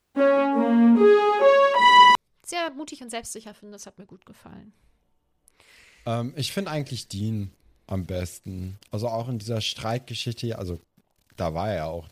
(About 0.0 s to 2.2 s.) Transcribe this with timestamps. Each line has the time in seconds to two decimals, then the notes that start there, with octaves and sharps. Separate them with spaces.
0.18 C#4
0.55 A#3
0.98 G#4
1.44 C#5
1.77 B5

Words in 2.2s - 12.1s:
sehr mutig und selbstsicher finde. Das hat mir gut gefallen. Ähm, ich finde eigentlich Dean am besten. Also auch in dieser Streitgeschichte, also da war er auch